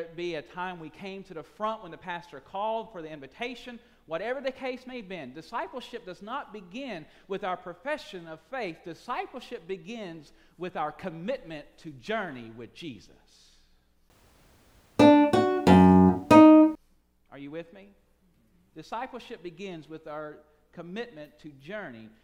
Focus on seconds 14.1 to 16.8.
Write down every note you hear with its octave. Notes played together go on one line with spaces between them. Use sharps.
D4
F#4
F#2
D#4